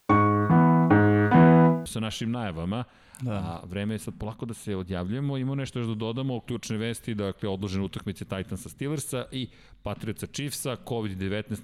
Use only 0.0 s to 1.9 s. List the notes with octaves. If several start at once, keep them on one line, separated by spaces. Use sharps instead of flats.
G#2 C#6
E3 B3
G#2
E3 B3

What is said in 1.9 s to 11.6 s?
sa našim najavama, da. a vreme je sad polako da se odjavljujemo, imamo nešto još da dodamo, ključne vesti, dakle odložene utakmice Titansa Steelersa i Patriotsa Chiefsa, COVID-19